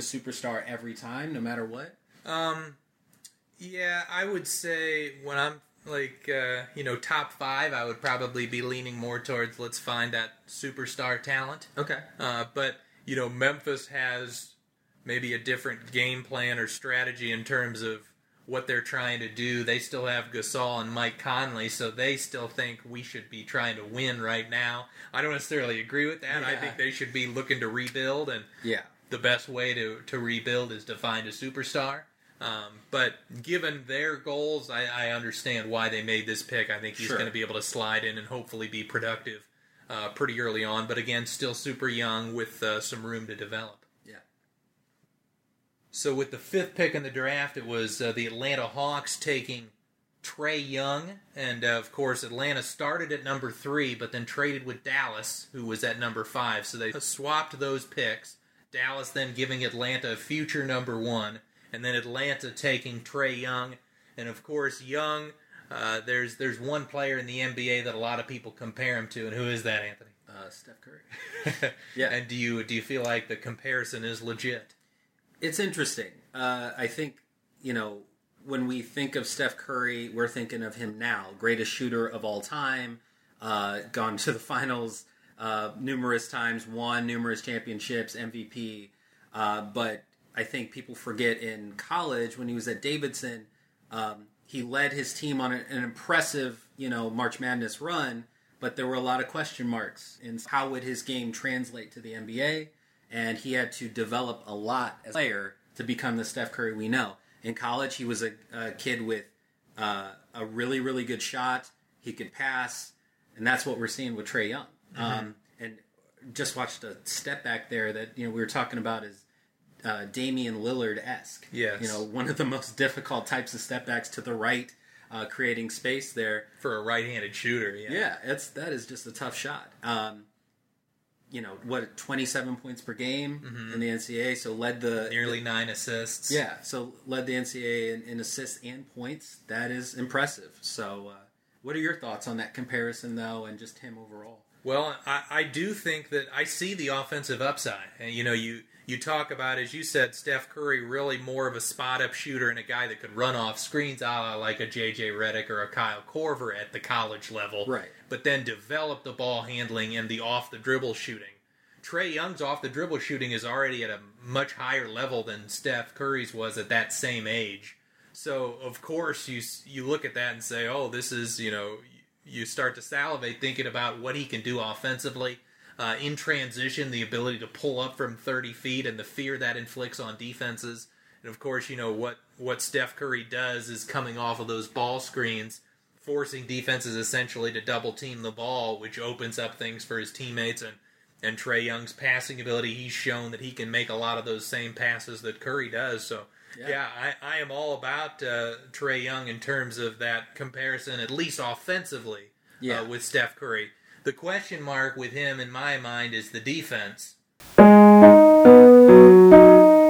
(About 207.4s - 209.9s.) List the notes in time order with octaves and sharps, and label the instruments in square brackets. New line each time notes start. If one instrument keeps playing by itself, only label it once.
[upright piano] G#3
D#4
B3
F#3
D#4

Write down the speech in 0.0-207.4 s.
superstar every time, no matter what? Um, yeah, I would say when I'm like uh, you know top five, I would probably be leaning more towards let's find that superstar talent. Okay. Uh, but you know Memphis has maybe a different game plan or strategy in terms of what they're trying to do. They still have Gasol and Mike Conley, so they still think we should be trying to win right now. I don't necessarily agree with that. I think they should be looking to rebuild and Yeah. the best way to, to rebuild is to find a superstar. Um, but given their goals, I, I understand why they made this pick. I think he's Sure. going to be able to slide in and hopefully be productive uh, pretty early on. But again, still super young with uh, some room to develop. So with the fifth pick in the draft, it was uh, the Atlanta Hawks taking Trae Young, and uh, of course Atlanta started at number three, but then traded with Dallas, who was at number five. So they swapped those picks. Dallas then giving Atlanta a future number one, and then Atlanta taking Trae Young, and of course Young. Uh, there's there's one player in the NBA that a lot of people compare him to, and who is that, Anthony? Uh, Steph Curry. Yeah. And do you do you feel like the comparison is legit? It's interesting. Uh, I think you know when we think of Steph Curry, we're thinking of him now, greatest shooter of all time, uh, gone to the finals uh, numerous times, won numerous championships, MVP. Uh, but I think people forget in college when he was at Davidson, um, he led his team on an, an impressive, you know, March Madness run. But there were a lot of question marks in how would his game translate to the NBA, and he had to develop a lot as a player to become the Steph Curry we know. In college, he was a, a kid with uh, a really, really good shot. He could pass, and that's what we're seeing with Trae Young. Um, and just watched a step back there that you know we were talking about is uh, Damian Lillard esque. Yes. you know one of the most difficult types of step backs to the right, uh, creating space there. For a right-handed shooter, yeah. Yeah, it's that is just a tough shot. Um, you know what, twenty seven points per game in the NCAA, so led the Nearly nine assists. yeah, so led the NCAA in, in assists and points. That is impressive. So, uh, what are your thoughts on that comparison, though, and just him overall? Well, I, I do think that I see the offensive upside. And you know, you you talk about as you said, Steph Curry really more of a spot up shooter and a guy that could run off screens, a la like a JJ Redick or a Kyle Korver at the college level, Right. But then develop the ball handling and the off the dribble shooting. Trae Young's off the dribble shooting is already at a much higher level than Steph Curry's was at that same age. So of course you you look at that and say, oh, this is you know you start to salivate thinking about what he can do offensively. Uh, in transition, the ability to pull up from 30 feet and the fear that inflicts on defenses. And of course, you know what what Steph Curry does is coming off of those ball screens, forcing defenses essentially to double team the ball, which opens up things for his teammates and and Trae Young's passing ability. He's shown that he can make a lot of those same passes that Curry does. So. Yeah. Yeah, I, I am all about uh, Trae Young in terms of that comparison, at least offensively, Yeah. uh, with Steph Curry. The question mark with him, in my mind, is the defense,